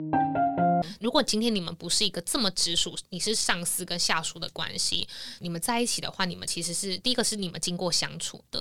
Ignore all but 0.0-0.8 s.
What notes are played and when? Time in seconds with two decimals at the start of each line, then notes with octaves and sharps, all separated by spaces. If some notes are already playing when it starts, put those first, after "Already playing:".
Already playing: D#3
0.13 C#4 G5
0.35 F5
0.57 F3 F5